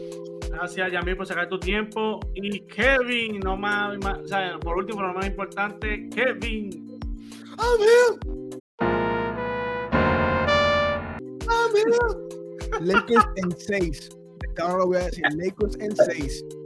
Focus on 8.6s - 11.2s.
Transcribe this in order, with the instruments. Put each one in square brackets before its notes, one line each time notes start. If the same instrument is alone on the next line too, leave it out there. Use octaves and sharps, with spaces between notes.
[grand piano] C2 A#2 F3 G#3 [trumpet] A#4
[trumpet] B4
[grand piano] F1 D#2 D3 F#3 A#3 [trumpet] C5
[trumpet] D5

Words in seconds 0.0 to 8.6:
Gracias, Yamil, por sacar tu tiempo. Y Kevin, no más, o sea, por último, lo más importante, Kevin.